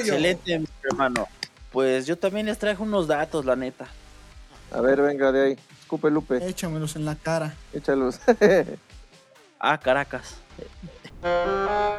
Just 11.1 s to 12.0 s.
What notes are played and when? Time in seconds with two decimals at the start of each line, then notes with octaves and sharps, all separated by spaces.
11.24 F3
11.45 G3
11.67 G#3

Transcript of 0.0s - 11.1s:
Excelente, mi hermano. Pues yo también les traje unos datos, la neta. A ver, venga de ahí. Escupe Lupe, Échamelos en la cara. échalos. Ah, Caracas.